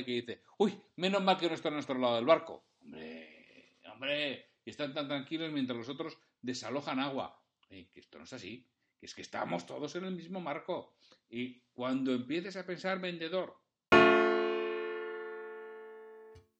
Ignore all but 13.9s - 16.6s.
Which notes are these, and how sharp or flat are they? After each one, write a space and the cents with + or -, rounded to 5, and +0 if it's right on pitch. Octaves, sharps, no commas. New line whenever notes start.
A3 +0 C#4 +10 F4 +30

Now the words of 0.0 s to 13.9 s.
que dice, uy, menos mal que no está a nuestro lado del barco. Hombre, hombre, y están tan tranquilos mientras los otros desalojan agua. que esto no es así, que es que estamos todos en el mismo marco. Y cuando empieces a pensar vendedor,